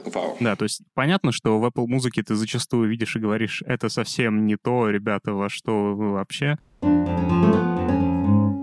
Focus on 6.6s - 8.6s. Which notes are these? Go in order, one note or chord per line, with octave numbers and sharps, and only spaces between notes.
F2 D4
F2
C#4
F3
A3
F3 B3
F2
C#4
F2
G#2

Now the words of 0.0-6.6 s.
Вау. Да, то есть понятно, что в Apple музыке ты зачастую видишь и говоришь, это совсем не то, ребята, во что вы вообще.